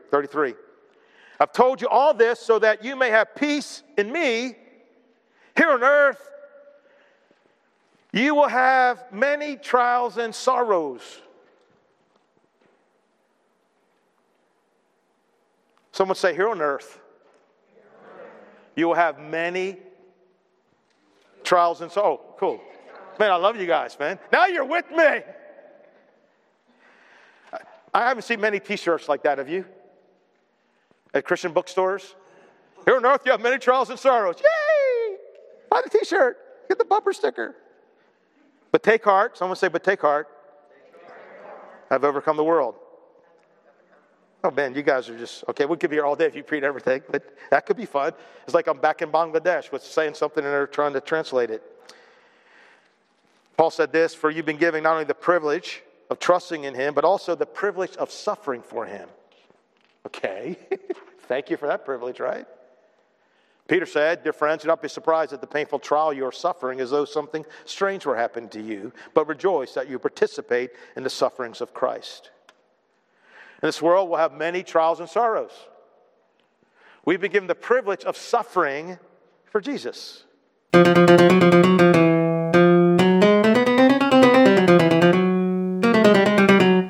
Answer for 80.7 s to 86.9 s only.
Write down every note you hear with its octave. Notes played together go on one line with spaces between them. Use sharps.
F3
F3
F3
F3
F3
F#3
F3
F3
F#3
F3
E3
F3
F#3
G#3
A3
B3
B3
C4
C#4
C#4
C4
B3
C4
G3
F#3
F3
E3
E3
F3
F#3
A#3
A3
G#3
G3
G#3
G3
G3
F#3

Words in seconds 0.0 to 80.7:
33. I've told you all this so that you may have peace in me. Here on earth, you will have many trials and sorrows. Someone say, Here on earth, you will have many trials and sorrows. Oh, cool. Man, I love you guys, man. Now you're with me. I haven't seen many t shirts like that, have you? At Christian bookstores? Here on earth, you have many trials and sorrows. Yay! Buy the t shirt, get the bumper sticker. But take heart. Someone say, but take heart. I've overcome the world. Oh man, you guys are just okay. We could be here all day if you read everything, but that could be fun. It's like I'm back in Bangladesh with saying something and they're trying to translate it. Paul said this For you've been given not only the privilege of trusting in him, but also the privilege of suffering for him. Okay, thank you for that privilege, right? Peter said, Dear friends, do not be surprised at the painful trial you are suffering as though something strange were happening to you, but rejoice that you participate in the sufferings of Christ. In this world, we'll have many trials and sorrows. We've been given the privilege of suffering for Jesus.